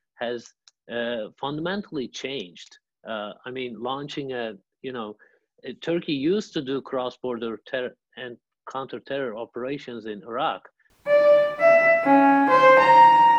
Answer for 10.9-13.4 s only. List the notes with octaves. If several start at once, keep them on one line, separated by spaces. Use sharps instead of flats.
D5
E5
C#4
C5
A#5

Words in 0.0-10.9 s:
has uh, fundamentally changed. Uh, I mean, launching a, you know, Turkey used to do cross-border terror and counter-terror operations in Iraq,